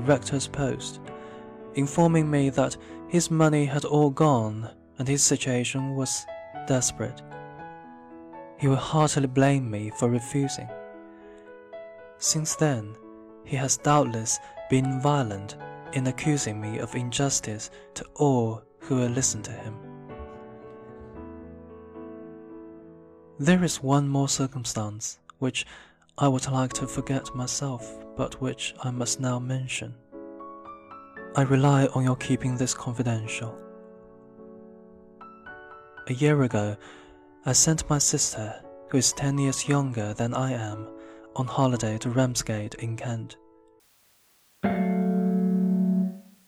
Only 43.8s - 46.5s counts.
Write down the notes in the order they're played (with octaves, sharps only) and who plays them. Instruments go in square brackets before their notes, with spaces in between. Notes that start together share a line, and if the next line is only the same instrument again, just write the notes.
[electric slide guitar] F#3 G3 A3 A4 F5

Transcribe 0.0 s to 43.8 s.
rector's post, informing me that his money had all gone and his situation was desperate. He will heartily blame me for refusing. Since then, he has doubtless been violent in accusing me of injustice to all who will listen to him. There is one more circumstance which I would like to forget myself, but which I must now mention. I rely on your keeping this confidential. A year ago, I sent my sister, who is ten years younger than I am, on holiday to Ramsgate in Kent,